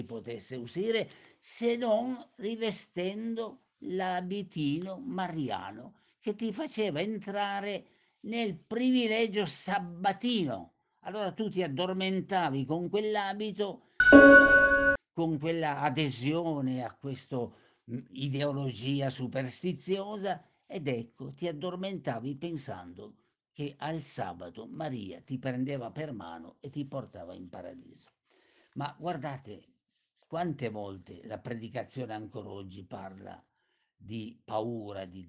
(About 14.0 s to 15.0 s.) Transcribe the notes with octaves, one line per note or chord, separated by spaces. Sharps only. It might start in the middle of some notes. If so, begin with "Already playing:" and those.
Already playing: F#6
C#4